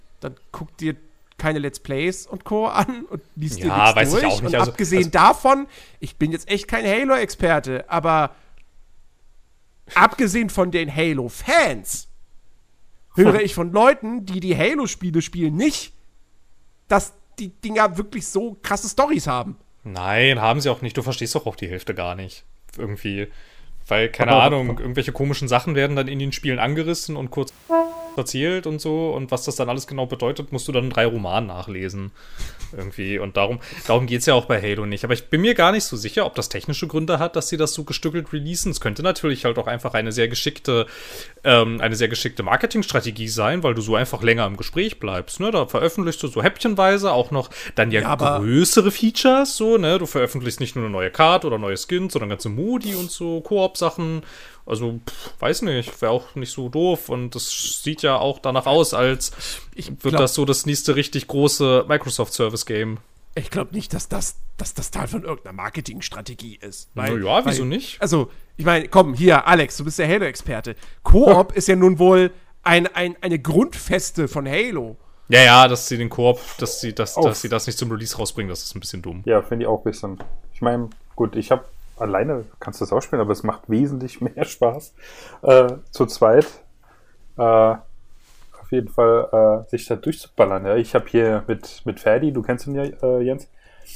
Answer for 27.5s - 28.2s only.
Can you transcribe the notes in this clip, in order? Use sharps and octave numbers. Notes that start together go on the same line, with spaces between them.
E4